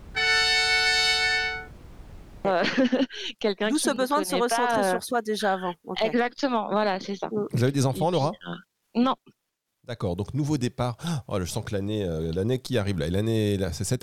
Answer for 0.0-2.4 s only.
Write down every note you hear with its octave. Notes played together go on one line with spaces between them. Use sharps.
A4 F#5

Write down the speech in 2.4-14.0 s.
euh, quelqu'un qui ce besoin de se recentrer pas, euh, sur soi déjà avant. Exactement. Voilà, c'est ça. Vous avez des enfants, Laura euh, Non. D'accord, donc nouveau départ. Oh, je sens que l'année, euh, l'année qui arrive là, et l'année, là, c'est cette